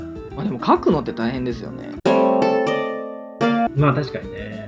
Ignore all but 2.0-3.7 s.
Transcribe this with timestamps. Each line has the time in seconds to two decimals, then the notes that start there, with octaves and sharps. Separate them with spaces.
2.05 G3 A3 C4 C#5
2.42 A4
2.67 D5 D#5
3.41 A#3 D5 F5